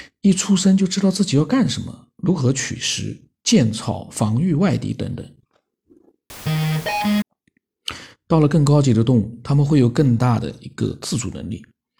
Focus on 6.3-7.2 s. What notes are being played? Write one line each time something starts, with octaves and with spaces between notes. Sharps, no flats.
D#3
D#5 G#5
G#3